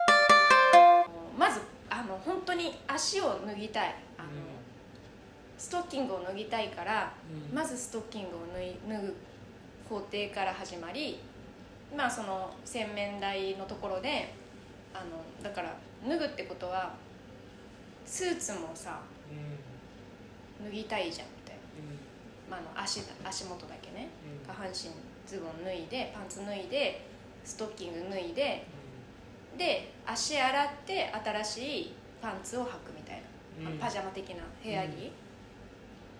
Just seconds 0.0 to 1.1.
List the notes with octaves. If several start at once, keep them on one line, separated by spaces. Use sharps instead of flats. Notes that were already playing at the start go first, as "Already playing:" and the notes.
Already playing: F5
D5
D5
C5
F4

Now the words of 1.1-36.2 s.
まずあの本当に足を脱ぎたい。あの、ストッキングを脱ぎたいから、うん。まずストッキングを脱い脱ぐ工程から始まりまあその洗面台のところであのだから脱ぐってことはスーツもさうん。脱ぎたいじゃんみたいな、うん。まあ、あの足だ足元だけね。うん。下半身ズボン脱いでパンツ脱いでストッキング脱いでで足洗って新しいパンツを履くみたいな、うん。パジャマ的な部屋着、